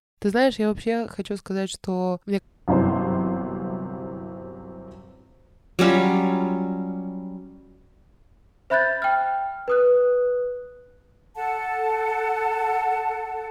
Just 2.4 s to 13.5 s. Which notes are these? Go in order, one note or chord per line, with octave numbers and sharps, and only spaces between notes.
G1 F#2 C3 E3 C5
F#3 G3 C#4 F4
C5 E5 B5 F#6 G6 A6
G5 F6
B4 D#6 F#6
A4 F#5 A5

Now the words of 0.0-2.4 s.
Ты знаешь, я вообще хочу сказать, что мне